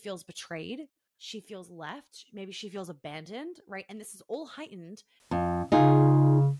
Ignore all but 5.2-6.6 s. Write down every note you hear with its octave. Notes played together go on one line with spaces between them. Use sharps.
F2
C#3 D#4 F4 G#4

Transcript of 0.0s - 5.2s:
feels betrayed she feels left, maybe she feels abandoned, right? And this is all heightened